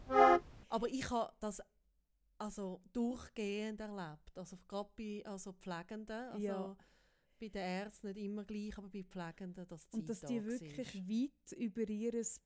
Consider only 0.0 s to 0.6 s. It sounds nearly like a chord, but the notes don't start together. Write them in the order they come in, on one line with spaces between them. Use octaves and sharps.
C4 G#4 F4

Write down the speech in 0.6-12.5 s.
aber ich habe das also durchgehend erlebt. Also gerade bei also Pflegenden. Also, ja bei den Ärzten nicht immer gleich, aber bei Pflegenden das Zeit Und dass die wirklich ist. weit über ihr